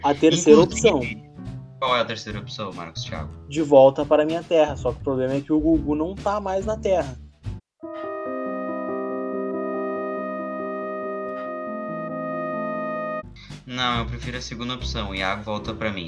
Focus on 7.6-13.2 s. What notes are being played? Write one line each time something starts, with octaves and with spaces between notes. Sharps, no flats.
E4 D#5
G4
C4
G3
E4
G4
C4
G3
E4 D#5
G4
C4
G3
E4
G4
C4
G3
C4
F4
A3
E3
C4 D#5
F4
A3
E3
C4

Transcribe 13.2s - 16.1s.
Não, eu prefiro a segunda opção. O Iago volta para mim.